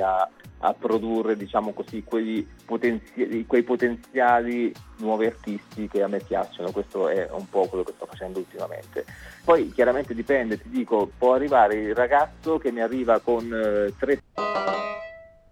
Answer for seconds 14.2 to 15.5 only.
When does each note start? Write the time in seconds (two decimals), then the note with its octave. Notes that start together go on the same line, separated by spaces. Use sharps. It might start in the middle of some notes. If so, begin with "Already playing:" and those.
14.37 G#3 E5
14.55 G3
14.67 G3
14.73 G#3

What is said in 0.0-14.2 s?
a, a produrre, diciamo così, quei, potenzi- quei potenziali nuovi artisti che a me piacciono. Questo è un po' quello che sto facendo ultimamente. Poi chiaramente dipende, ti dico, può arrivare il ragazzo che mi arriva con eh, tre